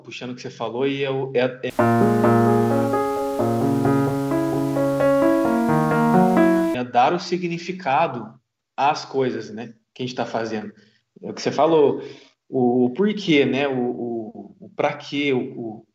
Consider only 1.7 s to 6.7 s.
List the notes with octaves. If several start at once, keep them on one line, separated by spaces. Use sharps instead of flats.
A#2
G#3
A#2
G#4
C#4
G#4
C#4
A#2
C#3
C#3
C#3
E4
C#3
C#4
C#4
E4
A#3
D#3
A#3
F#3
E4